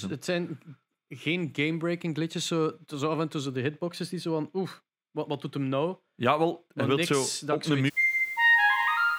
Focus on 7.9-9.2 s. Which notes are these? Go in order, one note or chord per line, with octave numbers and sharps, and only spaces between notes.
C7
A#5
G#5
C6
A#5
D#6
F6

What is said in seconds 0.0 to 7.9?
in. Het zijn geen game-breaking glitches. Zo, zo af en toe zo de hitboxes die zo van, oef, wat, wat doet hem nou? Ja, wel, hij wil zo op een zoiets